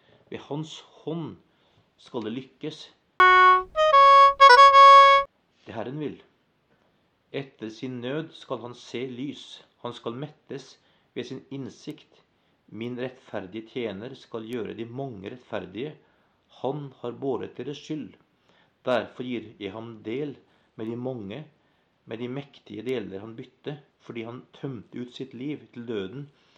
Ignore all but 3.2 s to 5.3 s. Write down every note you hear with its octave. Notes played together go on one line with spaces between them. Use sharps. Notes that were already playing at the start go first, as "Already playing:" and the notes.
Already playing: F#4
D#5
C#5
C#5
B4
C#5
C#5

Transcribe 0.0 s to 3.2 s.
Ved Hans hånd skal det lykkes,